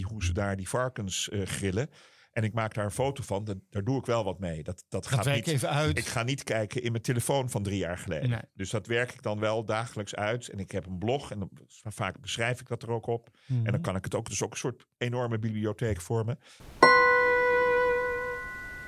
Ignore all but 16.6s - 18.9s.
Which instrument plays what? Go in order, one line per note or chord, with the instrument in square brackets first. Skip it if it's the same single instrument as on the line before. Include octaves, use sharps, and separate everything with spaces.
[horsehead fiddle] B4 [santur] C6 [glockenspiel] F#6 B6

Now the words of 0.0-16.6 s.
hoe ze daar die varkens eh, grillen... en ik maak daar een foto van, dan, daar doe ik wel wat mee. Dat, dat Dat gaat werk niet... even uit. Ik ga niet kijken in mijn telefoon van drie jaar geleden. Nee. Dus dat werk ik dan wel dagelijks uit. En ik heb een blog en dan, vaak beschrijf ik dat er ook op. Mhm. En dan kan ik het ook, dus ook een soort enorme bibliotheek vormen.